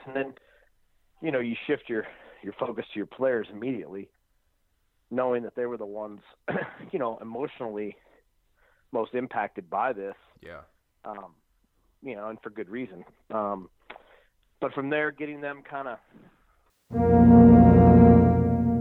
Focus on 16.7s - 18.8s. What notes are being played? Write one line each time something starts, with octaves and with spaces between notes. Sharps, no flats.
F1 B1 A#3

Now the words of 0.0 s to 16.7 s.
And then, you know, you shift your your focus to your players immediately, knowing that they were the ones, you know, emotionally most impacted by this. Yeah. Um, you know, and for good reason. Um, but from there, getting them kind of